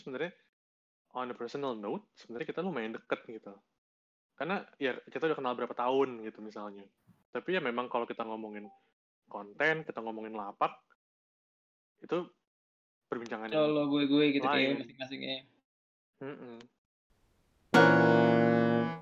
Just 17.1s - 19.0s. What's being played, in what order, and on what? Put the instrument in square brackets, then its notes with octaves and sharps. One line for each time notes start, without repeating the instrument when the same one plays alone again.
[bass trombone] A#2 [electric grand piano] E3 [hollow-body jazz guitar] A#3 C4 C#4 [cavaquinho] A#4 C#5 F#5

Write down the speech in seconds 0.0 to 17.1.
sebenarnya on a personal note sebenarnya kita lumayan deket gitu. Karena ya kita udah kenal berapa tahun gitu misalnya. Tapi ya memang kalau kita ngomongin konten kita ngomongin lapak itu perbincangan kalau gue gue gitu ya masing-masingnya mm -mm.